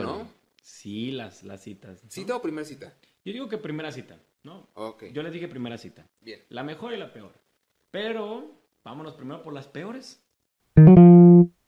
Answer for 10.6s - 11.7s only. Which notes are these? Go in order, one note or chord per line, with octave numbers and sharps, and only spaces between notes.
D#3
F#3
F3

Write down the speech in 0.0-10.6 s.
¿no? Sí, las, las citas. ¿no? ¿Cita o primer cita? Yo digo que primera cita, ¿no? Ok. Yo les dije primera cita. Bien. La mejor y la peor. Pero, vámonos primero por las peores.